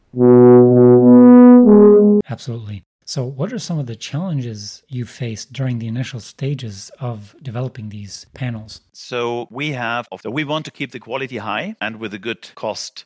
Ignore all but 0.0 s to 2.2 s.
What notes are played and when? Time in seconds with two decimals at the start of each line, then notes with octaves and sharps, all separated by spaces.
0.16 B2
0.70 B2
1.01 B3
1.65 G#3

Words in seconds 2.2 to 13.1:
Absolutely. So, what are some of the challenges you faced during the initial stages of developing these panels? So, we have, we want to keep the quality high and with a good cost